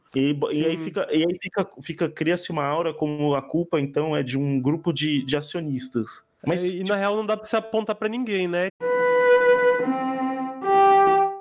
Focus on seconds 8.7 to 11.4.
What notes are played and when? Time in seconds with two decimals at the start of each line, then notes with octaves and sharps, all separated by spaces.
8.86 B4
9.83 C4
10.65 G4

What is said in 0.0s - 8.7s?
E, e aí fica, e aí fica, fica cria-se uma aura como a culpa, então, é de um grupo de, de acionistas. Mas, É, e na real não dá pra se apontar pra ninguém, né?